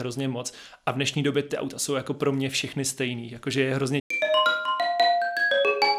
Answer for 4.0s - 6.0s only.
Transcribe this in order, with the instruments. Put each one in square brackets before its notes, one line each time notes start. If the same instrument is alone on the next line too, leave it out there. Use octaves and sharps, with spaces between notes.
[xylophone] D7
D#5
C6
F6
C6
F5
F5
G6
G#6
C#5
G#4
G#5